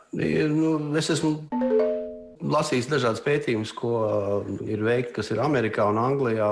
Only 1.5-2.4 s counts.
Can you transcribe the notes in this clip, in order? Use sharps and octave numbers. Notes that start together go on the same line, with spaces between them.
B3
C5
A4
D#5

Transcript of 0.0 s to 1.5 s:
Ir, nu, es esmu